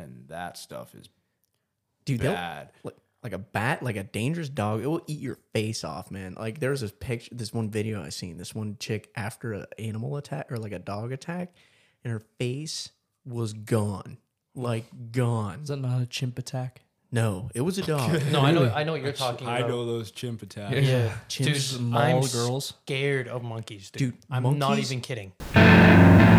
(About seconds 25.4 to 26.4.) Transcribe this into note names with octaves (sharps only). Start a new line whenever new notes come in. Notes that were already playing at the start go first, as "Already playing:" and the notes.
G2 F3 A3
A2 F3